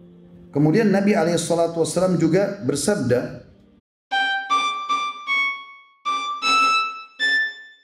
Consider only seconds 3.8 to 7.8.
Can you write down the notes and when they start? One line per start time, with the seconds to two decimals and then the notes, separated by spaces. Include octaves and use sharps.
4.12 G5
4.50 D6
4.89 D6
5.27 C#6
6.05 D6
6.43 E6
7.20 A6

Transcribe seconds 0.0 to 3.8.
Kemudian Nabi SAW juga bersabda